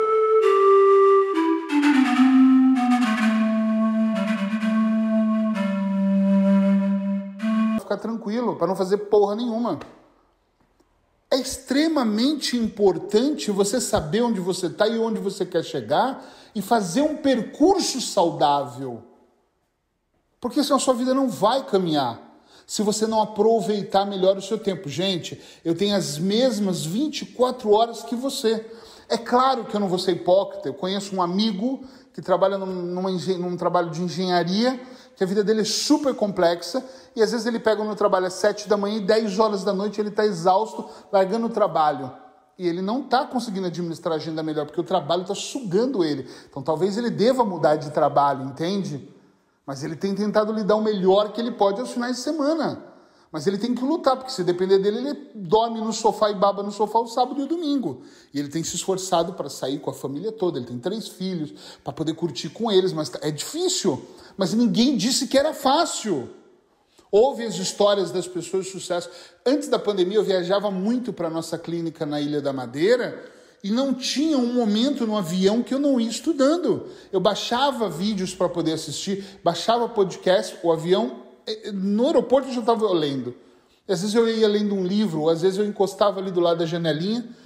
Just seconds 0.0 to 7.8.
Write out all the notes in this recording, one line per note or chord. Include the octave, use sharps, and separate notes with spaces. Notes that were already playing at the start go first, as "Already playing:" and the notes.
Already playing: A4
G4
E4
D4
D4
C4
B3
C4
B3
B3
B3
A3
B3
A3
G3
A3
G3
A3
A3
G3
A3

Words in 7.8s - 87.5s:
ficar tranquilo, para não fazer porra nenhuma. É extremamente importante você saber onde você está e onde você quer chegar e fazer um percurso saudável. Porque senão a sua vida não vai caminhar se você não aproveitar melhor o seu tempo. Gente, eu tenho as mesmas 24 horas que você. É claro que eu não vou ser hipócrita. Eu conheço um amigo que trabalha num, trabalho de engenharia, que a vida dele é super complexa, e às vezes ele pega no trabalho às 7 da manhã e 10 horas da noite ele está exausto, largando o trabalho. E ele não está conseguindo administrar a agenda melhor, porque o trabalho está sugando ele. Então talvez ele deva mudar de trabalho, entende? Mas ele tem tentado lhe dar o melhor que ele pode aos finais de semana. Mas ele tem que lutar, porque se depender dele, ele dorme no sofá e baba no sofá o sábado e o domingo. E ele tem se esforçado para sair com a família toda. Ele tem três filhos, para poder curtir com eles, mas é difícil. Mas ninguém disse que era fácil. Houve as histórias das pessoas de sucesso. Antes da pandemia, eu viajava muito para a nossa clínica na Ilha da Madeira e não tinha um momento no avião que eu não ia estudando. Eu baixava vídeos para poder assistir, baixava podcast, o avião, eh, no aeroporto eu já estava lendo. Às vezes eu ia lendo um livro, às vezes eu encostava ali do lado da janelinha,